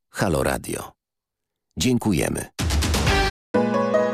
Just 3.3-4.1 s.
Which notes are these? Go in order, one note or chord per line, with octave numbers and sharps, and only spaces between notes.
A#2 G#3 B4
C#5
D#5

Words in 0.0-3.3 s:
Halo Radio. Dziękujemy.